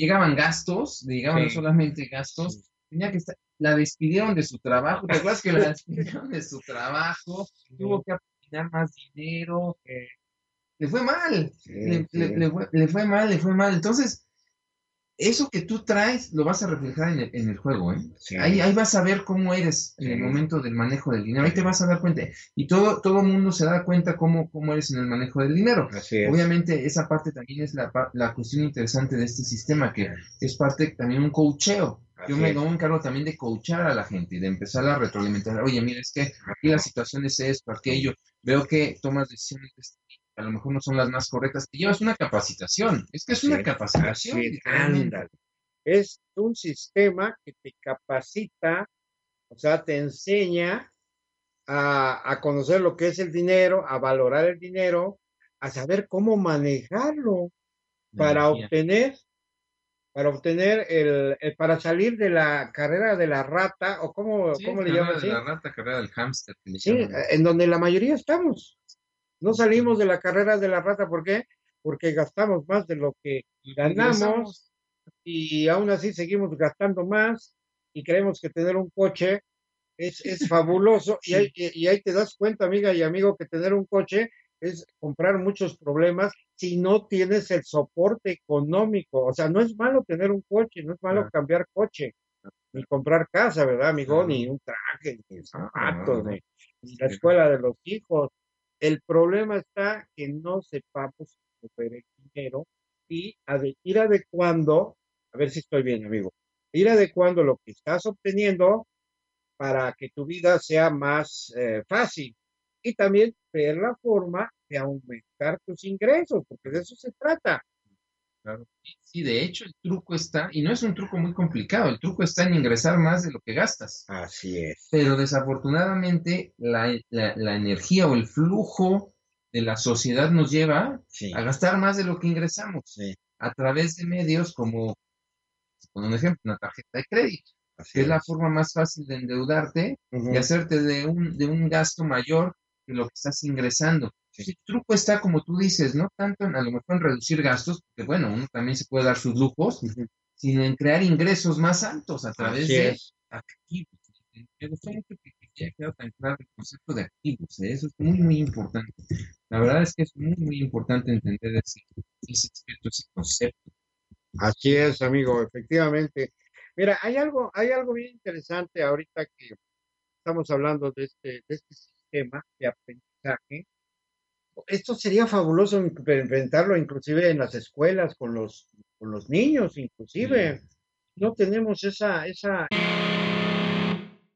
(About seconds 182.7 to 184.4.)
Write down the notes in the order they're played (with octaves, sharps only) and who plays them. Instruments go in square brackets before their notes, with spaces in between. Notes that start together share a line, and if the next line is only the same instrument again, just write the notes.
[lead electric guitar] F3 G#3